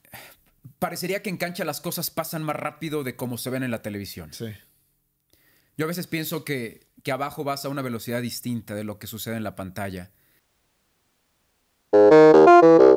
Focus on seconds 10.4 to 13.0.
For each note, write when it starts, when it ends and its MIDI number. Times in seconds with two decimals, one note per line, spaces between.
11.93 12.06 44
12.11 12.29 51
12.33 12.43 39
12.47 12.61 65
12.62 12.79 52
12.79 12.92 36